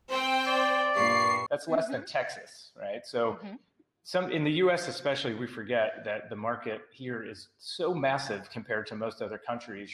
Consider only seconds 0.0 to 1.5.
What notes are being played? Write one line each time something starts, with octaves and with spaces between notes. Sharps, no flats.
C4 C5 G5
D5
G2 A#2 C#6 C7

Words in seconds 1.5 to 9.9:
That's less mm-hmm. than Texas, right? So, mm-hmm. some in the U.S. especially, we forget that the market here is so massive compared to most other countries.